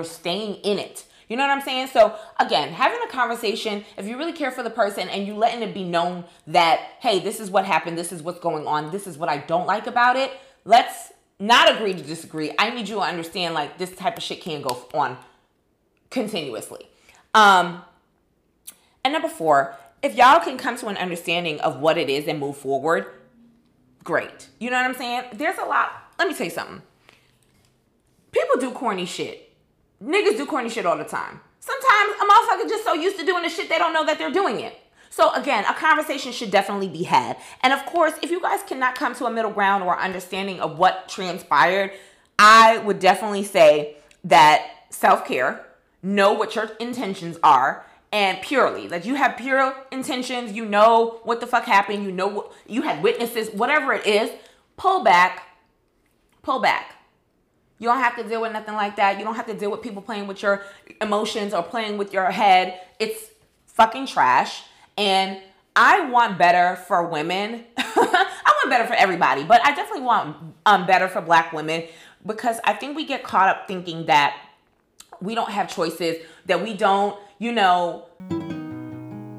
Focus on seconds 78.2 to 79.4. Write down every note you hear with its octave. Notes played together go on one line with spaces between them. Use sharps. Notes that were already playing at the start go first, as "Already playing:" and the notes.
Already playing: F#3
D#3 E4
E4
B3 D#4
B2
B2
G#3